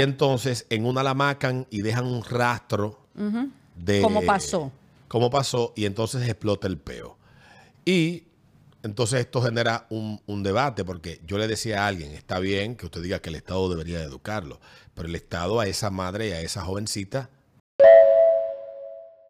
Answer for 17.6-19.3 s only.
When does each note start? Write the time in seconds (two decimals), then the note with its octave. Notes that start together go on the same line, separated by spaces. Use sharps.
17.80 C#5 E5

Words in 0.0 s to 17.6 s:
Y entonces en una la macan y dejan un rastro de Como pasó. Como pasó y entonces explota el peo. Y entonces esto genera un, un debate porque yo le decía a alguien, está bien que usted diga que el Estado debería de educarlo, pero el Estado a esa madre y a esa jovencita